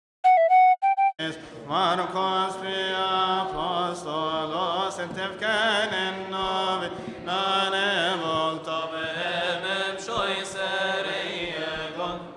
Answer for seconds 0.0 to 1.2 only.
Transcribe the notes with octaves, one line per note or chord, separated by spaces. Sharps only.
F#5
E5
F#5
G5
G5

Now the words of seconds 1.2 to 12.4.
Marcos pria apostolos et evcanen novi nane volto Behem shoisereiegon